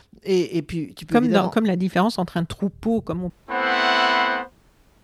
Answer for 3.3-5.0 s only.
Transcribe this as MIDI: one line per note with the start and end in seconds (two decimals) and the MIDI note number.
3.50 4.41 57
3.50 4.41 59
3.50 4.41 60
3.50 4.41 64
3.50 4.41 72
3.50 4.41 78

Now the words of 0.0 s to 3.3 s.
et, et puis tu peux Comme, dans- comme la différence entre un troupeau, comme on